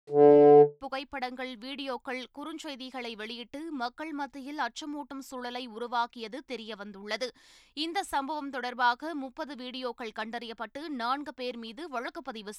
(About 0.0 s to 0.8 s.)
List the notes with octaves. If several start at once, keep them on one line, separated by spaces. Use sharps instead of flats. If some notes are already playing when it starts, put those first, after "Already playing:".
D3